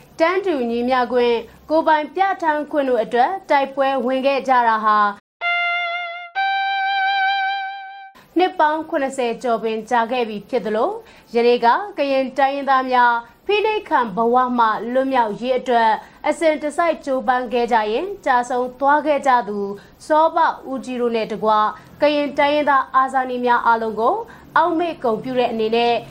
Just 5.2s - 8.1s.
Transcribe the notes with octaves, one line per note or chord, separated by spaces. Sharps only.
F5
G5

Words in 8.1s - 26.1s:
နှစ်ပေါင်း80ကျော်ပင်ကြာခဲ့ပြီဖြစ်သလို ယနေ့ကကရင်တိုင်းရင်းသားများဖိနှိပ်ခံဘဝမှလွတ်မြောက်ရေးအတွက်အစဉ်တစိုက်ကြိုးပမ်းခဲ့ကြရင်ကြာဆုံးသွားခဲ့ကြသူစောဘဦးကြီးတို့နဲ့တကွကရင်တိုင်းရင်းသားအာဇာနည်များအားလုံးကိုအောက်မေ့ကုန်ပြုတဲ့အနေနဲ့